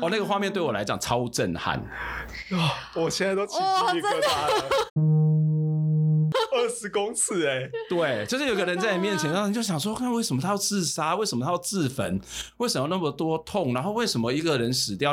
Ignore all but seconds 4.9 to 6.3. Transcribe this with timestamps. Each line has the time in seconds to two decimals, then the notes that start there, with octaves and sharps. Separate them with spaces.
4.96 D#3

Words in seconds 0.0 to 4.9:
哦，那个画面对我来讲超震撼。我现在都起鸡皮疙瘩了，